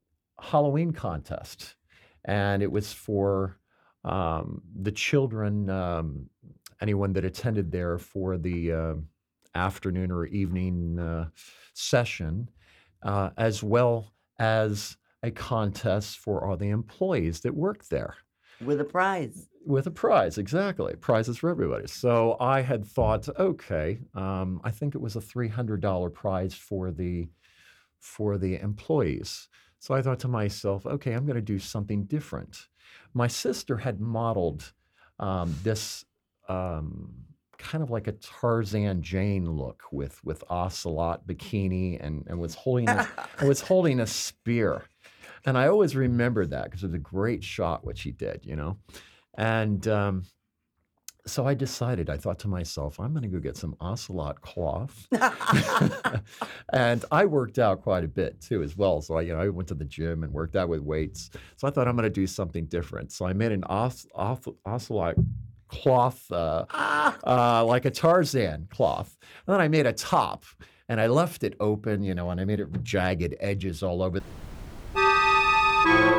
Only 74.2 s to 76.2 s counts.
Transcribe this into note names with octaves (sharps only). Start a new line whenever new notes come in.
G4 A5 D#6
A2 F3 E4 C#6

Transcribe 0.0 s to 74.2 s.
Halloween contest and it was for um, the children um, anyone that attended there for the uh, afternoon or evening uh, session uh, as well as a contest for all the employees that worked there with a prize. with a prize, exactly. Prizes for everybody. So I had thought, okay, um, I think it was a three hundred dollar prize for the for the employees. So I thought to myself, okay, I'm going to do something different. My sister had modeled um, this um, kind of like a Tarzan Jane look with with ocelot bikini and, and was holding a, and was holding a spear. And I always remembered that because it was a great shot what she did, you know. And um, so I decided, I thought to myself, I'm going to go get some ocelot cloth. and I worked out quite a bit too, as well. So I, you know, I went to the gym and worked out with weights. So I thought I'm going to do something different. So I made an os- ocelot cloth, uh, uh, like a Tarzan cloth. And then I made a top and I left it open, you know, and I made it jagged edges all over